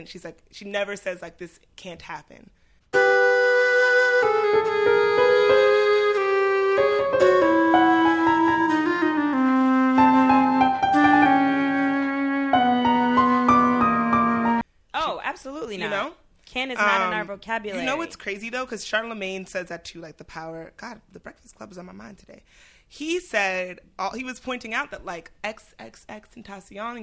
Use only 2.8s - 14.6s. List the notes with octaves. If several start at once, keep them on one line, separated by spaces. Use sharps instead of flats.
G4 B4
G#4 A4
G#4
A4
A4
G#4
A#4
B4
C5
G#4
G4
G#4 C#5
C#5
C5
F#4 C#5
E4 C#5
F#5
G#5
A#5
A#5
D#4
F4
D#4
D4
C4
A5
G#5
G5
G5
D4
G5
G#5
C#4 G5
C4 F#5
B3
A#5
C6
D6
A#3 D#6
D6
A#5